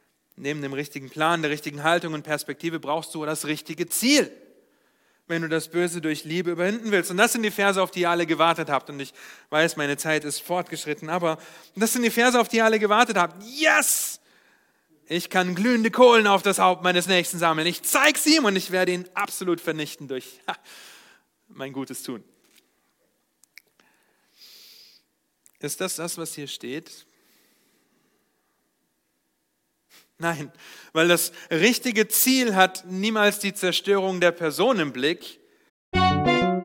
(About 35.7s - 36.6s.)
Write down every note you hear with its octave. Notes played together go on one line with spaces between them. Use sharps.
F#2 F#4 F#5
D3
B3 F4 F5
F#3